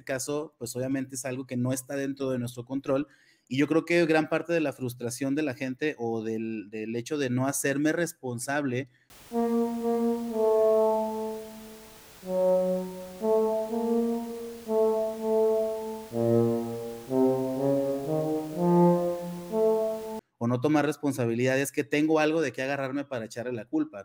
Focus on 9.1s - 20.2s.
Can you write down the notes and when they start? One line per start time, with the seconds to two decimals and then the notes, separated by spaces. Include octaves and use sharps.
9.34 A#3
9.82 A#3
10.31 A3
12.25 F#3
13.22 A3
13.71 A#3
14.68 A3
15.16 A3
16.13 A#2
17.10 C3
17.58 C#3
18.06 D#3
18.56 F3
19.52 A3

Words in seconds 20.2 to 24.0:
o no tomar responsabilidades, que tengo algo de que agarrarme para echarle la culpa.